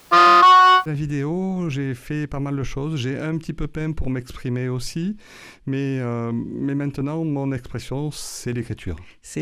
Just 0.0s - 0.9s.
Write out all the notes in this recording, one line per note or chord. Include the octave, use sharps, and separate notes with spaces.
F4 D#6
F#5 C#6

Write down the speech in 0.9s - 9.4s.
la vidéo, j'ai fait pas mal de choses. J'ai un petit peu peint pour m'exprimer aussi, mais, euh, mais maintenant, mon expression, c'est l'écriture. C'est